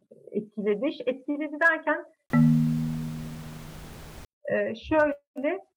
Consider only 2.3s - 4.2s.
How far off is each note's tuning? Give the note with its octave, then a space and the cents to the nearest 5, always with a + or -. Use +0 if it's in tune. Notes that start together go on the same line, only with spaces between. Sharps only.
D#3 +0 A#3 +30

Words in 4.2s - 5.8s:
e, şöyle